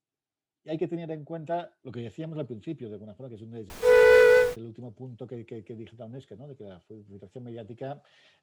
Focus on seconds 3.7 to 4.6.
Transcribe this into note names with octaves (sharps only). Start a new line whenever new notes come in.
A4 B4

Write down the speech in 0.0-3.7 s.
hay que tener en cuenta lo que decíamos al principio, de alguna forma, que es,